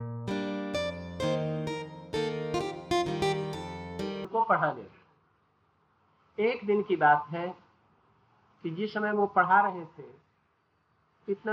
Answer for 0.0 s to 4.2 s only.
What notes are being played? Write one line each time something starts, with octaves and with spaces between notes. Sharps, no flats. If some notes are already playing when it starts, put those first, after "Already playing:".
Already playing: A#2
G3 A#3 D4
F2 D5
D#3 A#3 D#4 C5
F2 A#4
D#3 A#3 D#4 A4
F4
F2 G4
F4
D#3 G3
G4
F2 A4
D#3 G3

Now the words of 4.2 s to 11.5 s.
को पढ़ाने एक दिन की बात है कि जिस समय वो पढ़ा रहे थे इतने